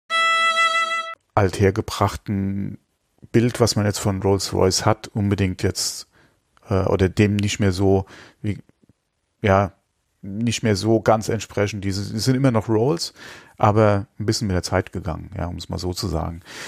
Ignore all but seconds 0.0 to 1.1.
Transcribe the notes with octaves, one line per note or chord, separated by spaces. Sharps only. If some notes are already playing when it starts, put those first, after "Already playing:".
E5